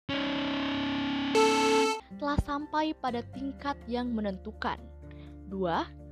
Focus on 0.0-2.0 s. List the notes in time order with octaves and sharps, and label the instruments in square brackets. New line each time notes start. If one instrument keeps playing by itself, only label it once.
[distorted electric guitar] C#4 D#4
[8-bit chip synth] A4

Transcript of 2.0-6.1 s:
telah sampai pada tingkat yang menentukan. Dua,